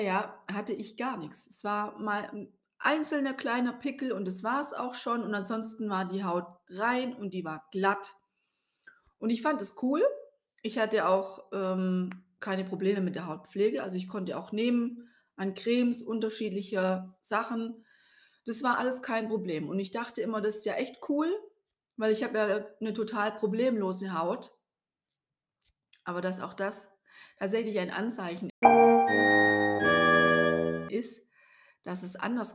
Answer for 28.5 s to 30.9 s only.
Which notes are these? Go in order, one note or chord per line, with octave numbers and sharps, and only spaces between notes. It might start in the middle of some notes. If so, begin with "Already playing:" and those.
A#3 G5 D7
G#2 A#6
E2 D5 G#6